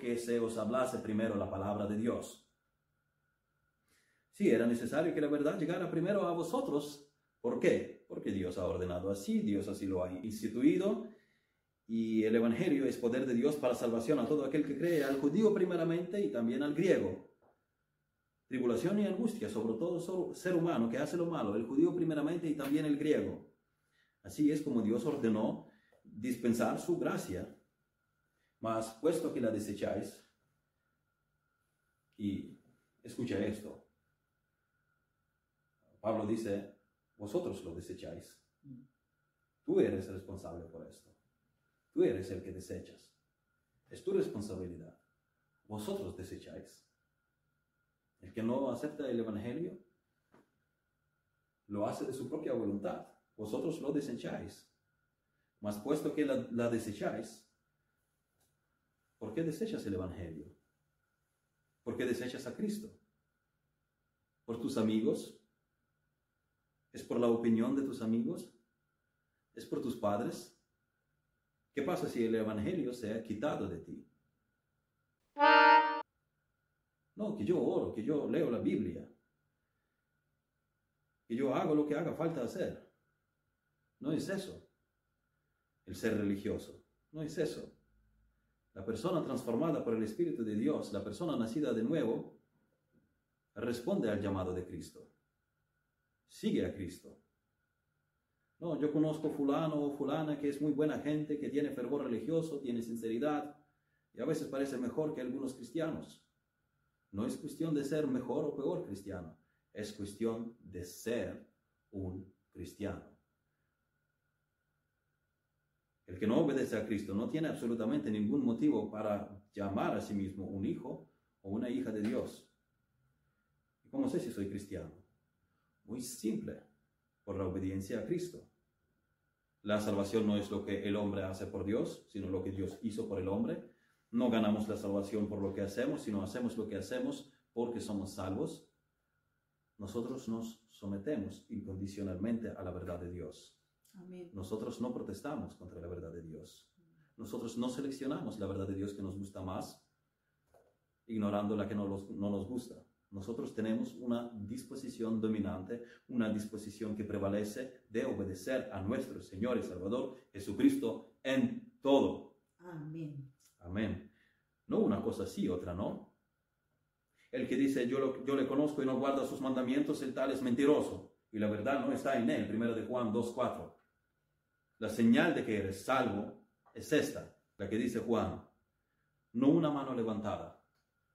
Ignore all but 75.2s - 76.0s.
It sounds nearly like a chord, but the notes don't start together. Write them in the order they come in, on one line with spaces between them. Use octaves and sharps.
D4 D#4 A#4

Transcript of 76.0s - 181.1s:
No, que yo oro, que yo leo la Biblia, que yo hago lo que haga falta hacer. No es eso. El ser religioso. No es eso. La persona transformada por el Espíritu de Dios, la persona nacida de nuevo, responde al llamado de Cristo. Sigue a Cristo. No, yo conozco fulano o fulana que es muy buena gente, que tiene fervor religioso, tiene sinceridad y a veces parece mejor que algunos cristianos. No es cuestión de ser mejor o peor cristiano, es cuestión de ser un cristiano. El que no obedece a Cristo no tiene absolutamente ningún motivo para llamar a sí mismo un hijo o una hija de Dios. ¿Y cómo sé si soy cristiano? Muy simple, por la obediencia a Cristo. La salvación no es lo que el hombre hace por Dios, sino lo que Dios hizo por el hombre. No ganamos la salvación por lo que hacemos, sino hacemos lo que hacemos porque somos salvos. Nosotros nos sometemos incondicionalmente a la verdad de Dios. Nosotros no protestamos contra la verdad de Dios. Nosotros no seleccionamos la verdad de Dios que nos gusta más, ignorando la que no nos gusta. Nosotros tenemos una disposición dominante, una disposición que prevalece de obedecer a nuestro Señor y Salvador Jesucristo en todo. Amén. Amén. No una cosa sí, otra no. El que dice yo, yo le conozco y no guarda sus mandamientos, el tal es mentiroso. Y la verdad no está en él. Primero de Juan 2.4. La señal de que eres salvo es esta, la que dice Juan, no una mano levantada,